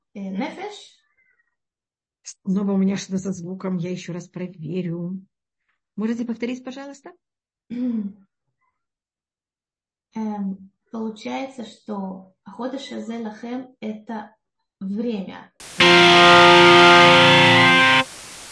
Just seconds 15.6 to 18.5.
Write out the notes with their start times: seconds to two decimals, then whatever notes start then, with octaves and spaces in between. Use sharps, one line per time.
15.81 F3 C4 A#4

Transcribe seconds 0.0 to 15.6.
э, нефеш. Снова у меня что-то со звуком, я еще раз проверю. Можете повторить, пожалуйста? Эм, получается, что Хода Шазелахем– это время.